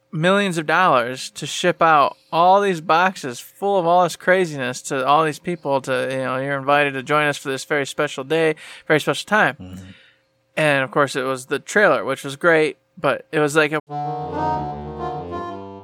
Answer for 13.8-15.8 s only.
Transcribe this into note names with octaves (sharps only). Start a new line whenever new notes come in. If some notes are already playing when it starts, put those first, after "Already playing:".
D3
D#3
F2
D4
D3 D#4
D2
D2
D#3
D3 F4
F2
G2 F4
G2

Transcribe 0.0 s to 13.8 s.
millions of dollars to ship out all these boxes full of all this craziness to all these people to you know you're invited to join us for this very special day very special time mm-hmm. and of course it was the trailer which was great but it was like a